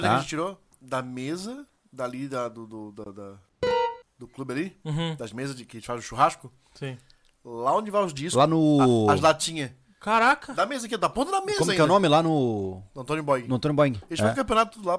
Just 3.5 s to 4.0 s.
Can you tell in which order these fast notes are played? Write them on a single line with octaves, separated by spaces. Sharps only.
B4 A#4 A#5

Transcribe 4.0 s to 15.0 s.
do clube ali, Uhum, das mesas de que a gente faz o churrasco. sim. Lá onde vai os discos, Lá no. a- as latinhas. Caraca! Da mesa aqui, da ponta da mesa Como que é ainda. o nome? Lá no. Do Antônio Boy. No Antônio Boeing. Eles É, fazem campeonato tudo lá,